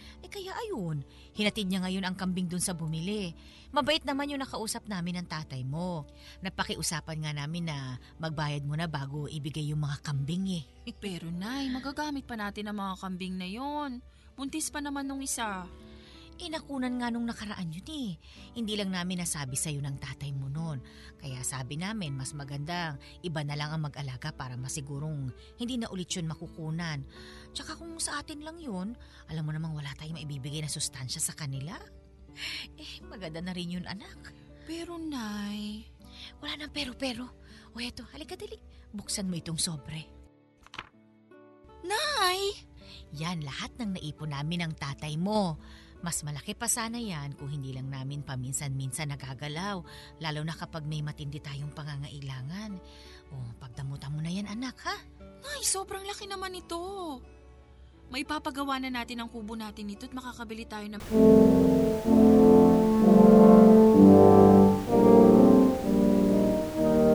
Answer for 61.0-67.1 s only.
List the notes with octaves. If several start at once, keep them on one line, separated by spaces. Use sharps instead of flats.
F2 D#3 G3 A3
A3
F2 D3 F3 A3
G1 G2 F3
A1 G2 D3 G3
A#1 A2 G3 A#3
C4
A#1 A#2 G3
D#4
D#2 D#3 G3 D#4